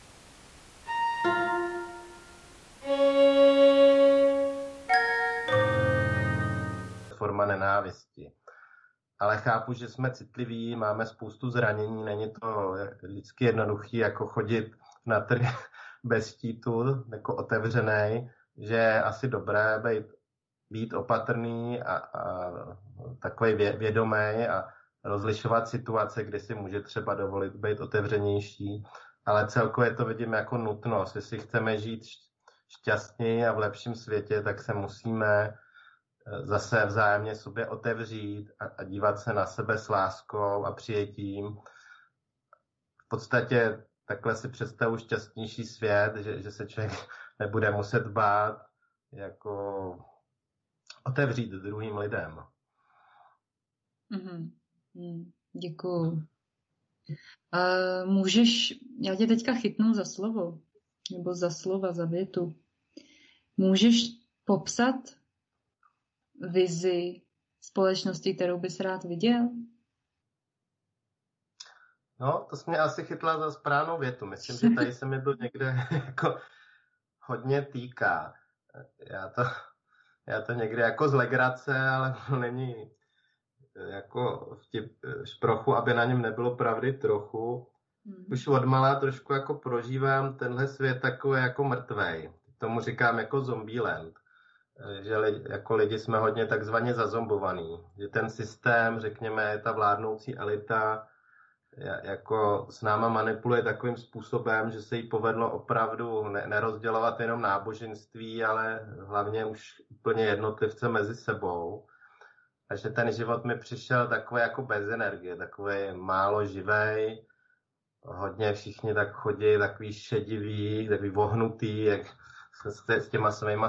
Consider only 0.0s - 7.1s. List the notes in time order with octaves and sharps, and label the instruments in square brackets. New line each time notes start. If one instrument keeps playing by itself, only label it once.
[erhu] A#5
[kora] F4
[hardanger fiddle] C#4 C#5
[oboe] A#4 [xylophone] F#5 G#6
[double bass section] F#2 A2 C3 [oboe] D#4 [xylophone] C5 D6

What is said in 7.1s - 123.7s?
forma nenávisti. Ale chápu, že jsme citliví, máme spoustu zranění, není to vždycky jednoduchý jako chodit na trh bez štítu, jako otevřený, že je asi dobré být, být opatrný a, a takový vědomý a rozlišovat situace, kdy si může třeba dovolit být otevřenější, ale celkově to vidím jako nutnost. Jestli chceme žít šťastněji a v lepším světě, tak se musíme zase vzájemně sobě otevřít a, a dívat se na sebe s láskou a přijetím. V podstatě takhle si představu šťastnější svět, že, že se člověk nebude muset bát jako otevřít druhým lidem. Mm-hmm. Děkuju. Uh, můžeš, já tě teďka chytnu za slovo, nebo za slova, za větu. Můžeš popsat vizi společnosti, kterou bys rád viděl? No, to jsi mě asi chytla za správnou větu. Myslím, že tady se mi to někde jako hodně týká. Já to, já to někde jako z legrace, ale to není jako vtip, šprochu, aby na něm nebylo pravdy trochu. Hmm. Už od malá trošku jako prožívám tenhle svět takový jako mrtvej. Tomu říkám jako zombie land. Že li, jako lidi jsme hodně takzvaně zazombovaný. Že ten systém, řekněme, ta vládnoucí elita jako s náma manipuluje takovým způsobem, že se jí povedlo opravdu ne, nerozdělovat jenom náboženství, ale hlavně už úplně jednotlivce mezi sebou. Takže ten život mi přišel takový jako bez energie, takový málo živej, hodně všichni tak chodí takový šedivý, takový vohnutý, jak s, s těma svýma